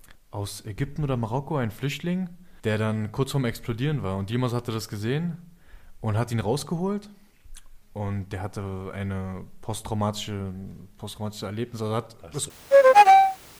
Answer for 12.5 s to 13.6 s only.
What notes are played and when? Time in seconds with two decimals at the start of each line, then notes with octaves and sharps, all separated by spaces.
12.72 C#5
12.83 C5
12.95 G#5
13.06 G5